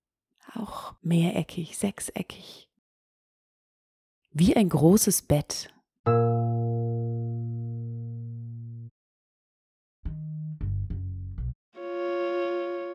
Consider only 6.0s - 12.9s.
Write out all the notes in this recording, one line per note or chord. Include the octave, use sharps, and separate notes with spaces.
A#2 E6
D#3
G1
F#1
B1
F4 C#5